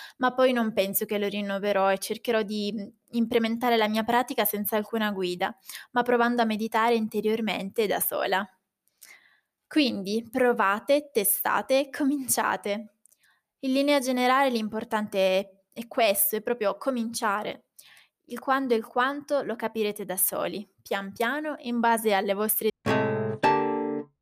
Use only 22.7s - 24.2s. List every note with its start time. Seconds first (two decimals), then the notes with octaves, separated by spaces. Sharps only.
22.86 A2 C3 G#3 A3
23.43 D3 A#3 G4 A5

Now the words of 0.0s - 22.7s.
ma poi non penso che lo rinnoverò e cercherò di mm, implementare la mia pratica senza alcuna guida, ma provando a meditare interiormente da sola. Quindi provate, testate e cominciate. In linea generale l'importante è questo, è proprio cominciare. Il quando e il quanto lo capirete da soli, pian piano, in base alle vostre